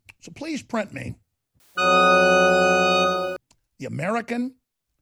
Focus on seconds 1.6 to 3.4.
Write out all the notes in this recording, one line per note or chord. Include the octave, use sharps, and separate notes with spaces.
F2 F#3 D#6 F#6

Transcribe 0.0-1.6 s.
So please print me